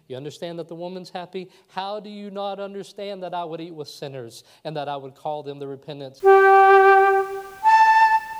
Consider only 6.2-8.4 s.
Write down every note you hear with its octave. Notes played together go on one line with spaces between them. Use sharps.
G4
A5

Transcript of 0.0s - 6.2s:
You understand that the woman's happy. How do you not understand that I would eat with sinners and that I would call them to repentance?